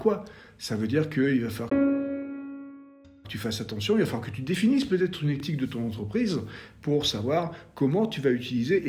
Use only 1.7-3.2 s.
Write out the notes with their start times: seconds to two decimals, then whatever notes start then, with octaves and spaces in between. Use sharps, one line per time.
1.71 C#4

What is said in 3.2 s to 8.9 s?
que tu fasses attention, il va falloir que tu définisses peut-être une éthique de ton entreprise pour savoir comment tu vas utiliser